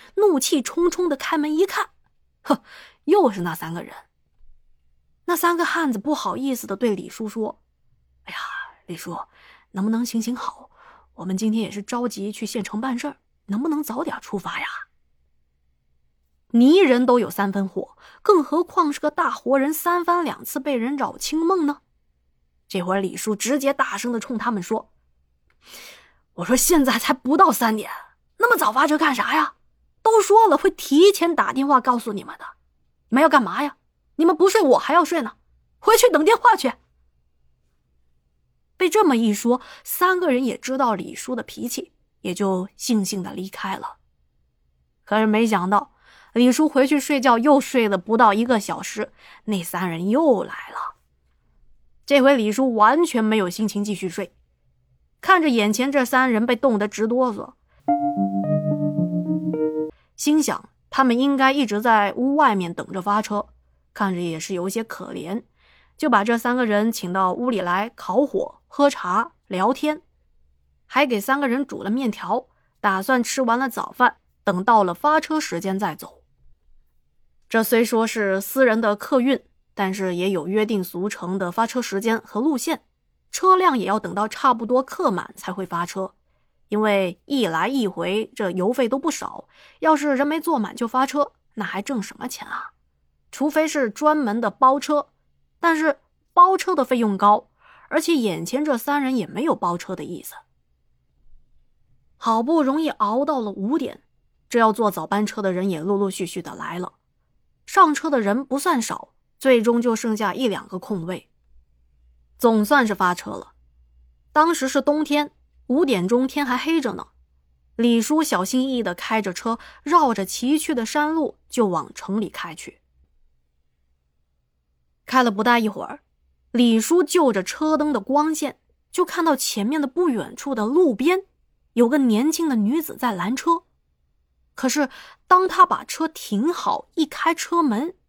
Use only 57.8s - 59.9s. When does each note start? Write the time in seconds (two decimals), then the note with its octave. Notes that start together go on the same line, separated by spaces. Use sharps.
57.88 D4 F5
58.17 G3
58.44 D3 D#5
58.71 D4
58.98 F3
59.26 D#4
59.53 D#4 A#4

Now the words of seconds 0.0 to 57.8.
怒气冲冲的开门一看，呵，又是那三个人。那三个汉子不好意思的对李叔说：“哎呀，李叔，能不能行行好？我们今天也是着急去县城办事儿，能不能早点出发呀？”泥人都有三分火，更何况是个大活人，三番两次被人扰清梦呢？这会儿李叔直接大声的冲他们说：“我说现在才不到三点，那么早发车干啥呀？都说了会提前打电话告诉你们的，你们要干嘛呀？你们不睡，我还要睡呢，回去等电话去。”被这么一说，三个人也知道李叔的脾气，也就悻悻的离开了。可是没想到。李叔回去睡觉，又睡了不到一个小时，那三人又来了。这回李叔完全没有心情继续睡，看着眼前这三人被冻得直哆嗦，